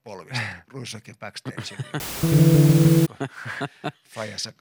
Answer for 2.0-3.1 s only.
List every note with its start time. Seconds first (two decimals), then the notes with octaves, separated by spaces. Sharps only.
2.23 E3
2.32 D3
2.38 E3
2.54 D3
2.69 E3
2.85 E3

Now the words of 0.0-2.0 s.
polvista, Ruissakin backstage niin